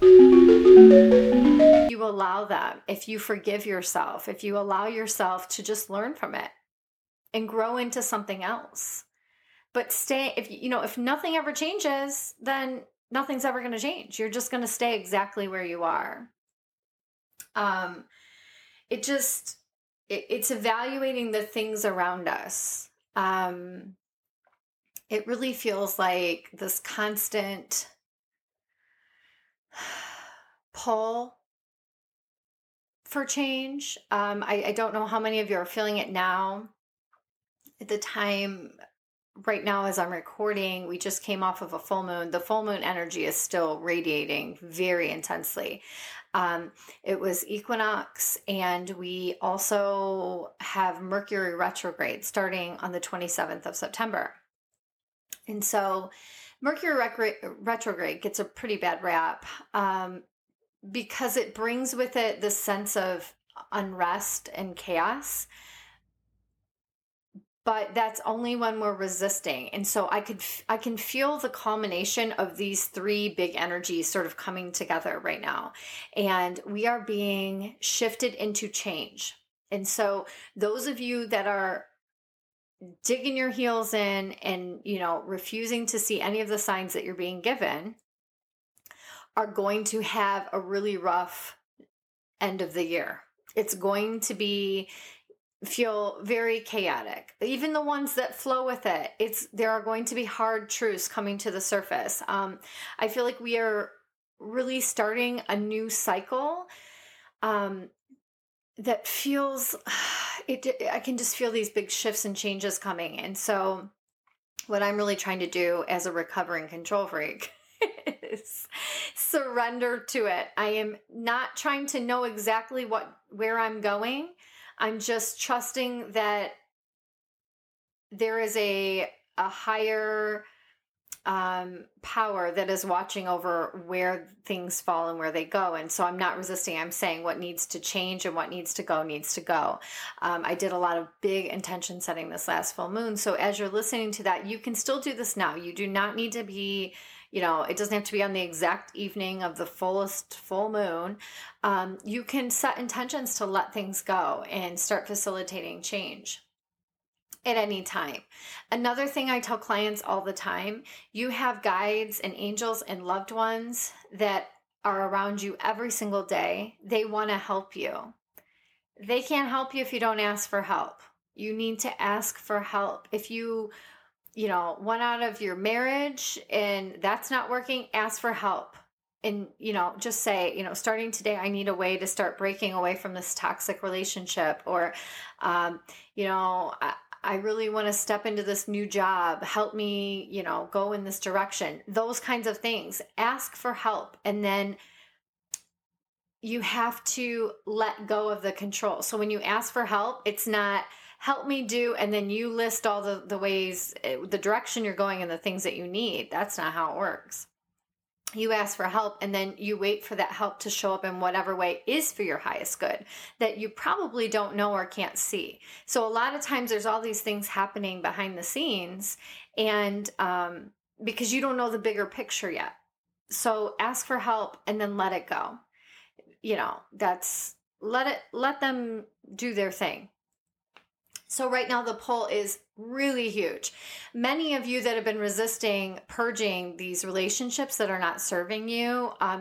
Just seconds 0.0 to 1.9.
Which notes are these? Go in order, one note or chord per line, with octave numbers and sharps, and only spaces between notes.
F#4
C4
F4
A4
F#4
A3
C#5
B4
B3
D4
D#5
F5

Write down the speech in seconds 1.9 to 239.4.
you allow them, if you forgive yourself, if you allow yourself to just learn from it and grow into something else. But stay, if you know, if nothing ever changes, then nothing's ever going to change. You're just going to stay exactly where you are. Um, it just, it, it's evaluating the things around us. Um, it really feels like this constant pull for change. Um, I, I don't know how many of you are feeling it now. At the time, right now, as I'm recording, we just came off of a full moon. The full moon energy is still radiating very intensely. Um, it was equinox, and we also have Mercury retrograde starting on the 27th of September. And so, Mercury retrograde gets a pretty bad rap um, because it brings with it the sense of unrest and chaos. But that's only when we're resisting, and so I could I can feel the culmination of these three big energies sort of coming together right now, and we are being shifted into change. And so, those of you that are digging your heels in and, you know, refusing to see any of the signs that you're being given are going to have a really rough end of the year. It's going to be feel very chaotic. Even the ones that flow with it, it's there are going to be hard truths coming to the surface. Um, I feel like we are really starting a new cycle um, that feels it i can just feel these big shifts and changes coming and so what i'm really trying to do as a recovering control freak is surrender to it i am not trying to know exactly what where i'm going i'm just trusting that there is a a higher um, power that is watching over where things fall and where they go. And so I'm not resisting. I'm saying what needs to change and what needs to go needs to go. Um, I did a lot of big intention setting this last full moon. So as you're listening to that, you can still do this now. You do not need to be you know, it doesn't have to be on the exact evening of the fullest full moon. Um, you can set intentions to let things go and start facilitating change at any time. Another thing I tell clients all the time you have guides and angels and loved ones that are around you every single day. They want to help you. they can't help you if you don't ask for help. You need to ask for help. If you, you know, one out of your marriage and that's not working, ask for help. And, you know, just say, you know, starting today, I need a way to start breaking away from this toxic relationship. Or, um, you know, I, I really want to step into this new job. Help me, you know, go in this direction. Those kinds of things. Ask for help. And then you have to let go of the control. So when you ask for help, it's not, help me do and then you list all the, the ways eh, the direction you're going and the things that you need. That's not how it works. You ask for help and then you wait for that help to show up in whatever way is for your highest good that you probably don't know or can't see. So a lot of times there's all these things happening behind the scenes and um, because you don't know the bigger picture yet. So ask for help and then let it go. You know that's let it let them do their thing so, right now, the pull is really huge. Many of you that have been resisting purging these relationships that are not serving you, um,